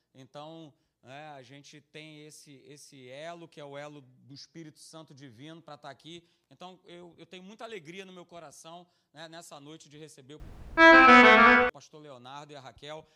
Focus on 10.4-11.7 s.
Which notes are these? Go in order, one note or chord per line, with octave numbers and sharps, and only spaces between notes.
E4
C4
B3
A3
A#3
B3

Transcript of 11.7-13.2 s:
pastor Leonardo e a Raquel.